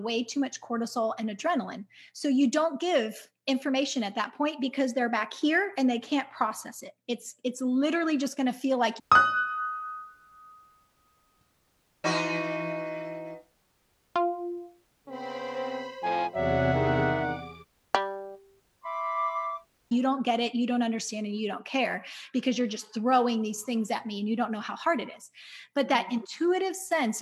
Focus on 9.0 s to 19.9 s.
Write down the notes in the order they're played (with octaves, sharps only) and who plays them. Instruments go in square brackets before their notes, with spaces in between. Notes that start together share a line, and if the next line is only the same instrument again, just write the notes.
[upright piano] D#6 F#6
[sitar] E3 D#4 F#4
[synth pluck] F4
[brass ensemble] C#3 B3 C4 [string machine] C5 B5
[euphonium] F2 [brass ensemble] A2 F3 [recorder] G#5
[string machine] E2 C3 G#4 [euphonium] F#3 [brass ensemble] D5 F#5 [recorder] E5
[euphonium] D#3
[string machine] D6
[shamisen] G3
[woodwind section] E5 B5 C6 D6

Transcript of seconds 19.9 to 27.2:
you don't get it, you don't understand and you don't care because you're just throwing these things at me and you don't know how hard it is. But that intuitive sense